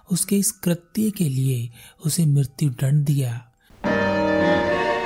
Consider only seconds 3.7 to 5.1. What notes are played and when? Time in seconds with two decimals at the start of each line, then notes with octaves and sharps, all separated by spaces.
3.84 G2 D#3 A#3 C#4 D#4 D5 D#5
4.36 F2 G#3
4.68 A#3 F#4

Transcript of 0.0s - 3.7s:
उसके इस कृत्य के लिए उसे मृत्यु दंड दिया।